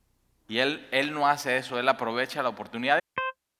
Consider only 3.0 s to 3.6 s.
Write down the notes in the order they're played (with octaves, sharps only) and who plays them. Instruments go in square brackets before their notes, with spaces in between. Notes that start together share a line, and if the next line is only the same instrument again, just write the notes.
[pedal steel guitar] C5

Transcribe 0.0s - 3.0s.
Y él, él no hace eso, él aprovecha la oportunidad.